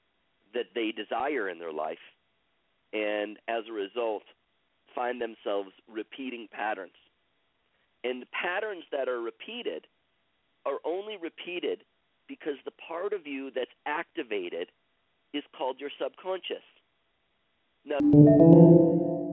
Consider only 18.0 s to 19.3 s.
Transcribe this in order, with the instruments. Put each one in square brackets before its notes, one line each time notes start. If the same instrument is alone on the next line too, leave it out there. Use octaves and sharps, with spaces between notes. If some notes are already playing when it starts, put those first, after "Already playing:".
Already playing: [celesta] D4
[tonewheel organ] D3
[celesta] E5
[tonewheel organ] E3
F3